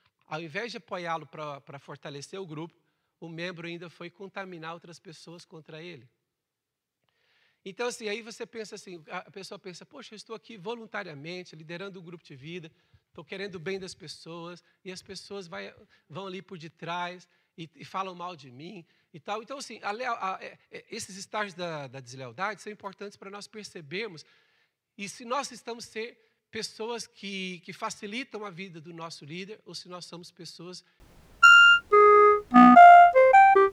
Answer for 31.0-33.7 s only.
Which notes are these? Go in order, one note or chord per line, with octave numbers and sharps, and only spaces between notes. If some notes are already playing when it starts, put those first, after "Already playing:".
F6
G#4
B3
F5
C5
G5
G4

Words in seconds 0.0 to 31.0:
ao invés de apoiá-lo para fortalecer o grupo, o membro ainda foi contaminar outras pessoas contra ele. Então, assim, aí você pensa assim, a pessoa pensa, poxa, eu estou aqui voluntariamente, liderando um grupo de vida, estou querendo o bem das pessoas, e as pessoas vai, vão ali por detrás e, e, falam mal de mim e tal. Então, assim, a, a, a, é, é, esses estágios da, da deslealdade são importantes para nós percebermos, e se nós estamos ser pessoas que, que facilitam a vida do nosso líder, ou se nós somos pessoas